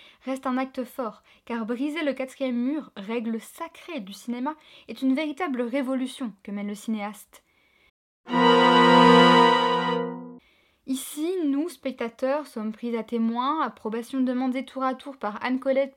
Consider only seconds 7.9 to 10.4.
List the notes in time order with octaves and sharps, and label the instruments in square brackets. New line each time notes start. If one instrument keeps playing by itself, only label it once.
[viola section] F3 B3 A#4 B4 A#5 B5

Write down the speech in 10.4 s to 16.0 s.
Ici, nous, spectateurs, sommes pris à témoin, approbation demandée tour à tour par Anne Colette